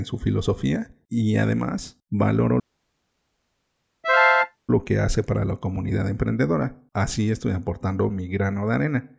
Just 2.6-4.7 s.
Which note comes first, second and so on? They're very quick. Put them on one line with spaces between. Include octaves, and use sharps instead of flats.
E5 C5 F5 A5